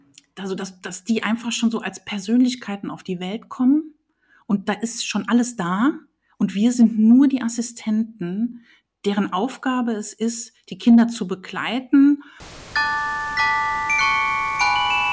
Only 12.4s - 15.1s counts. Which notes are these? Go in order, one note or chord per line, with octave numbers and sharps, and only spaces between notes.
A5 D6 F#6 A6
A5 D6 F#6 B6
D7
A5 C#6 F#6 C#7
G#5 B5 F#6 D7
F#7
E7